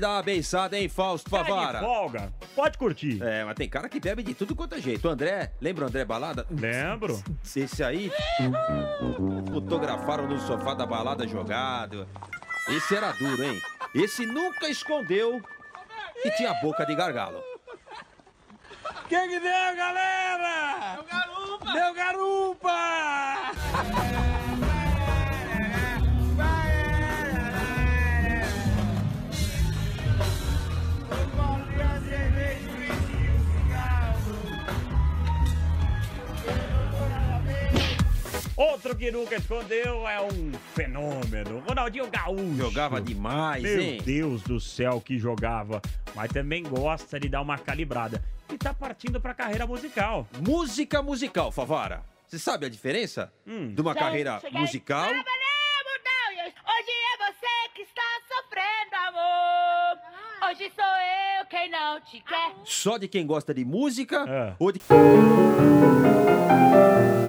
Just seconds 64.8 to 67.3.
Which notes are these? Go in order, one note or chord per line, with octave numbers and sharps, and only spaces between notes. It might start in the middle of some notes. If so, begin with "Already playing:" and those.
D3 G#4 A#4
A3
F#3
D3
C3 A4 B4
G#3 D#5 F5
F3 D#5 F5
C3 F5 G5
G3 D5 E5
A#2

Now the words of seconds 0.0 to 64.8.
de dar uma beiçada, hein, Fausto Favara? De folga. Pode curtir. É, mas tem cara que bebe de tudo quanto é jeito. O André, lembra o André Balada? Lembro. Esse aí, fotografaram no sofá da balada jogado. Esse era duro, hein? Esse nunca escondeu que tinha boca de gargalo. Quem que deu, galera? Deu garupa! Deu garupa! Outro que nunca escondeu é um fenômeno. Ronaldinho Gaúcho. Jogava demais, Meu hein? Deus do céu, que jogava. Mas também gosta de dar uma calibrada. E tá partindo pra carreira musical. Música musical, Favara. Você sabe a diferença hum. de uma carreira musical? Hoje é você que está sofrendo, amor. Hoje sou eu quem não te quer. Só de quem gosta de música é. ou de